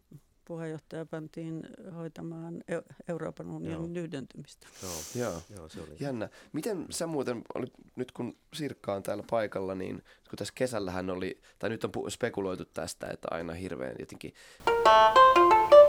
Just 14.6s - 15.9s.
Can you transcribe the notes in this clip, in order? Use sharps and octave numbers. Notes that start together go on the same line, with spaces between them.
A#4
A3
C5
F4
A4
D5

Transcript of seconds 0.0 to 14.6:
puheenjohtaja pantiin hoitamaan Euroopan unionin Joo. yhdentymistä. Joo. Joo. Joo, se oli. Jännä. Miten sä muuten, oli, nyt kun Sirkka on täällä paikalla, niin kun tässä kesällähän oli, tai nyt on spekuloitu tästä, että aina hirveän jotenkin